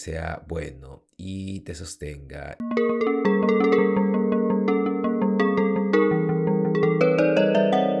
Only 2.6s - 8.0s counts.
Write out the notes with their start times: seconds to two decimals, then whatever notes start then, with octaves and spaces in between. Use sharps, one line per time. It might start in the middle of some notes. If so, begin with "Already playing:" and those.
Already playing: A#3
2.71 A#3
2.77 G#4 A#4
2.89 A#3
3.01 A4
3.07 C#4
3.25 G3 G#4
3.43 A#3
3.49 A4
3.60 C#4 A4
3.72 G#4 A#4
3.78 G3
3.96 G3
4.14 A#3
4.32 A#3
4.50 G3
4.68 C#4 A4
4.86 C#4
5.04 A#3
5.22 G3
5.40 C4 G#4
5.57 G3 A4
5.76 G3
5.93 D#4 G#4 A#4
6.11 E3
6.29 E3
6.47 G3
6.65 E3
6.75 G#4
6.83 E3 A4
7.01 C4 B4 C#5
7.18 D#4 C5 D5
7.37 G3 C#5 D#5
7.55 G3 D5 E5
7.73 C4 E5 F#5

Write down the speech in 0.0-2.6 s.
sea bueno y te sostenga